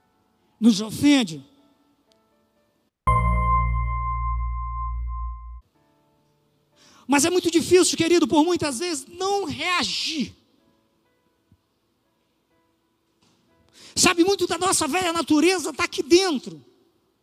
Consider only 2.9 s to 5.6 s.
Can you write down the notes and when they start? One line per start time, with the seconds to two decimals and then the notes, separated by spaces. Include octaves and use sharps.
3.07 A#1 C6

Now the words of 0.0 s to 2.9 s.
nos ofende.